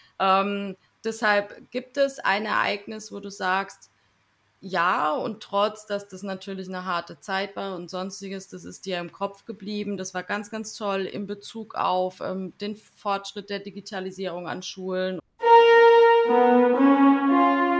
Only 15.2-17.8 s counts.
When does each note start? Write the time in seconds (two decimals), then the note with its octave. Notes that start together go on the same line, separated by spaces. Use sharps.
15.43 A#4
16.28 B3
16.77 C#4
17.29 F4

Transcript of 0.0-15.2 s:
Ähm, deshalb gibt es ein Ereignis, wo du sagst, ja, und trotz, dass das natürlich eine harte Zeit war und sonstiges, das ist dir im Kopf geblieben. Das war ganz, ganz toll in Bezug auf ähm, den Fortschritt der Digitalisierung an Schulen